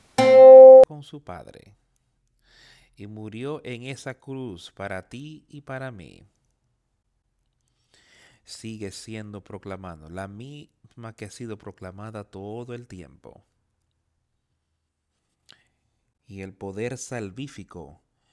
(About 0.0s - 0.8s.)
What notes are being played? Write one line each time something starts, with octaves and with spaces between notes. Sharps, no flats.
C4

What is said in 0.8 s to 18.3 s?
con su Padre, y murió en esa cruz para ti y para mí, sigue siendo proclamado, la misma que ha sido proclamada todo el tiempo y el poder salvífico,